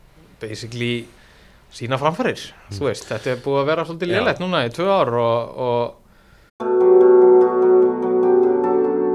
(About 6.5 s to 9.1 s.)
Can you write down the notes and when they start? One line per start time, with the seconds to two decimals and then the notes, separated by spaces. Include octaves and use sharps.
6.60 B2 A3
6.80 F#3 G4
7.01 B2
7.21 F#3
7.41 B2 F#4
7.62 F#3
7.82 B2
8.02 F#3
8.23 F#2 G4
8.43 D3
8.64 F#3 A4
8.84 F#2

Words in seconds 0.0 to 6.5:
basically sína framfærir þú veist, þetta er búið að vera svolítið Já. lélegt núna í tvö ár og, og,